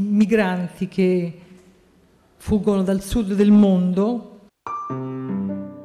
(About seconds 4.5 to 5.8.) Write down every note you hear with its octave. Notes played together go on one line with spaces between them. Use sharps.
D6
C3
G2
D4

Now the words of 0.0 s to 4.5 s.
migranti che fuggono dal sud del mondo